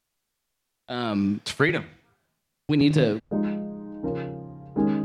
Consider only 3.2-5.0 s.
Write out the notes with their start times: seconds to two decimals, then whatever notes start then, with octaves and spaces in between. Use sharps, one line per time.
3.31 F3 G#3 D#4
4.03 C#3 F3 C#4 A#4
4.76 D#3 G#3 C#4 G#4